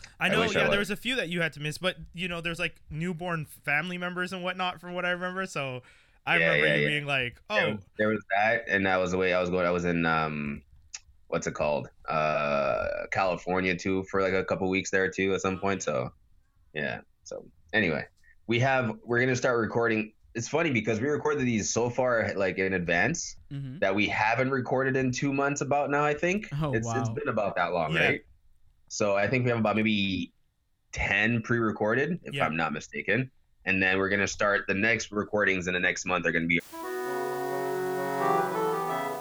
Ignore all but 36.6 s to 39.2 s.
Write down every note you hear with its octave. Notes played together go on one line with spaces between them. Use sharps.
E4
B3 F#4
C#3
C#3
F#3
C#3
F#3
E3 G4
B4
E3
B4
A4
B3
G4
C#3 E5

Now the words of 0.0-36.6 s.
I I know, I yeah, there was. was a few that you had to miss, but you know, there's like newborn family members and whatnot from what I remember. So I Yeah, remember yeah, you yeah. being like, "Oh, was- there was that, and that was the way I was going. I was in um, what's it called? Uh, California too for like a couple weeks there too at some point. So yeah. So anyway, we have we're gonna start recording. It's funny because we recorded these so far like in advance hmm that we haven't recorded in two months. About now, I think Oh, it's it's wow. been about that long, Yeah. right? So I think we have about maybe ten pre-recorded, if Yeah. I'm not mistaken. And then we're gonna start the next recordings in the next month are gonna be